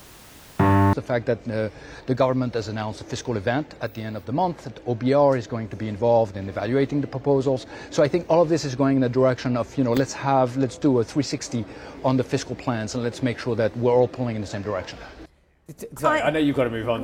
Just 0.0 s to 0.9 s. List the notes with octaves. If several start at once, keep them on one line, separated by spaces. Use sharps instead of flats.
G2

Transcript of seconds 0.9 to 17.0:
The fact that uh, the government has announced a fiscal event at the end of the month. That OBR is going to be involved in evaluating the proposals. So I think all of this is going in the direction of, you know, let's have let's do a 360 on the fiscal plans and let's make sure that we're all pulling in the same direction. Sorry, I, I know you've got to move on.